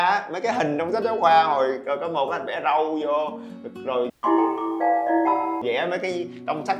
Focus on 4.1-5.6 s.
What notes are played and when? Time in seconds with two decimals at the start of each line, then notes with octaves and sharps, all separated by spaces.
4.23 E4 G4 D#5 G#5 C6 D6
4.38 A4 G5 A#5
4.58 D6
4.80 B4 D5 F5 G#5 A5
5.07 E4 D5 D#5
5.24 G4 F#5 A5 B5 E6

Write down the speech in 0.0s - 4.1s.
á. Mấy cái hình trong sách giáo khoa hồi có một hình vẽ râu vô rồi